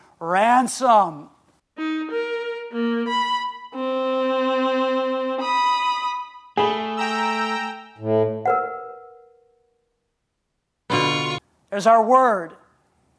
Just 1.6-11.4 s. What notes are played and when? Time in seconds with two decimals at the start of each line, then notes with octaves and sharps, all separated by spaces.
1.78 D#4
2.11 A#4
2.72 A#3
3.08 B5
3.75 C4
5.41 B5 D#6
6.57 A3 G#4 G#5 B5 G7
6.97 G5 A#5 E6
7.98 A2
8.46 A#4 B4 F#5
10.90 B2 D3 B3 F4 C#6